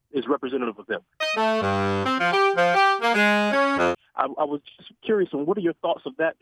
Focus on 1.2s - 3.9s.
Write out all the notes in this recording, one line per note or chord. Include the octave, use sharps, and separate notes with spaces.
D#5
A3
G2
C4
F3
G4
F3
G4
A#3
G#3
C#4
F2